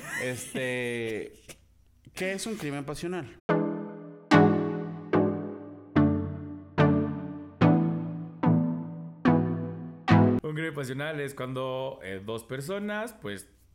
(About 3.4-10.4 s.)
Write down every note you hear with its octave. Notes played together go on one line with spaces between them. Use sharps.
E3 G#3 D4
G#2 E3 G#3 D4 F#4
G#2 E3 G#3 D4 F#4
F#2 D3 A3 D4
F#2 D3 A3 D4
A2 E3 B3 D4
A2 E3 B3 D4
G#2 E3 B3 F#4
G#2 E3 B3 F#4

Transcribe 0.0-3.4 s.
Este... ¿Qué es un crimen pasional?